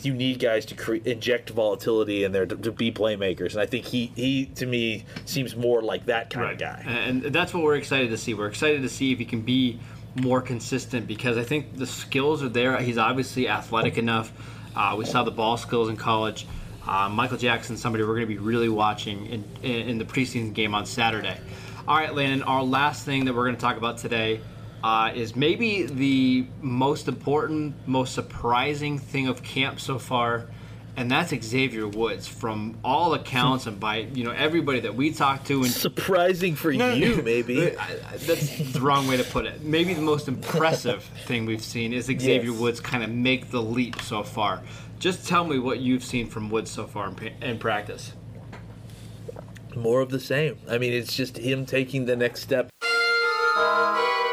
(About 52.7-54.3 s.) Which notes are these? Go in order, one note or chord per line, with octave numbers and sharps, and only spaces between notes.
A#4 F5 F6
A4 D#6
G#3 E4
G4 B4 B5 C#6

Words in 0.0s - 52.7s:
You need guys to cre- inject volatility in there to, to be playmakers, and I think he he to me seems more like that kind of guy. And that's what we're excited to see. We're excited to see if he can be more consistent because I think the skills are there. He's obviously athletic enough. Uh, we saw the ball skills in college. Uh, Michael Jackson, somebody we're going to be really watching in, in, the preseason game on Saturday. All right, Landon, our last thing that we're going to talk about today uh, is maybe the most important, most surprising thing of camp so far, and that's Xavier Woods. From all accounts and by you know everybody that we talked to and Surprising for you, maybe. I- I- That's the wrong way to put it. Maybe the most impressive thing we've seen is Xavier Yes. Woods kind of make the leap so far. Just tell me what you've seen from Woods so far in, in practice. more of the same. I mean, it's just him taking the next step.